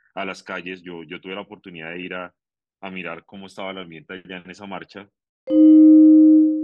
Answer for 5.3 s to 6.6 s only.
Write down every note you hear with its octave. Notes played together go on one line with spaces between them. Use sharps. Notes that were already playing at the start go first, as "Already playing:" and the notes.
D#4 C5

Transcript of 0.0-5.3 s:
a las calles. Yo, yo tuve la oportunidad de ir a, a mirar cómo estaba el ambiente allá en esa marcha